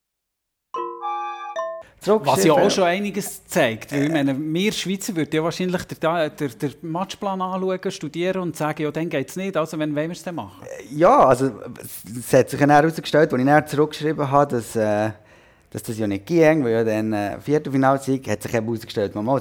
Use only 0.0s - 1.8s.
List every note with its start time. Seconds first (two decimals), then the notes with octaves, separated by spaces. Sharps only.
0.74 F4 A#4 C6
1.00 G5 G#5 D6
1.56 E5 C6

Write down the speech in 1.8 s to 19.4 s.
was ja auch schon einiges zeigt. Weil ich meine, wir Schweizer würden ja wahrscheinlich den, den, den Matchplan anschauen, studieren und sagen, ja, dann geht es nicht. Also, wenn wollen wir es denn machen? Ja, also es hat sich dann herausgestellt, als ich dann zurückgeschrieben habe, dass, äh, dass das ja nicht ging, weil ja dann äh, Viertelfinalsieg hat sich eben herausgestellt, mal,